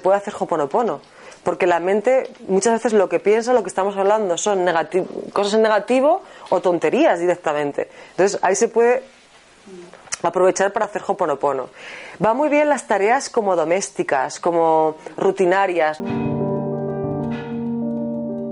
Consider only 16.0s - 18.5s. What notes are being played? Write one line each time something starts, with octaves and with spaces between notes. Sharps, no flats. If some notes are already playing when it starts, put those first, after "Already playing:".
Already playing: G3 A#3
D3
D3
G3
G3
G4
G4
D3
A#3
A#3
A#3
A#3
D4
D4
D4
G4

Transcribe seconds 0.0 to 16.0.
puede hacer Hoponopono. Porque la mente, muchas veces lo que piensa, lo que estamos hablando, son cosas en negativo o tonterías directamente. Entonces ahí se puede aprovechar para hacer Hoponopono. Va muy bien las tareas como domésticas, como rutinarias,